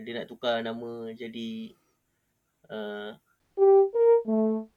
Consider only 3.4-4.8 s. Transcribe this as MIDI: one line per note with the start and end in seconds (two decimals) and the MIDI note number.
3.58 3.82 67
3.94 4.15 70
4.26 4.59 57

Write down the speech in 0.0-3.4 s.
Dia nak tukar nama jadi uh,